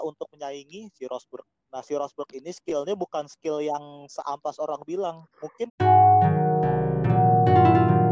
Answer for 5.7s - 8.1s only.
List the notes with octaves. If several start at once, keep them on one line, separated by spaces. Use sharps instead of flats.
G#2 F#4
D#3 F#3
C2
A#2
F#3
G2 F#4
F4
E4
F4
D#3 F#3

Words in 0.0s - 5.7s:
untuk menyaingi si Rosberg. Nah si Rosberg ini skillnya bukan skill yang seampas orang bilang. Mungkin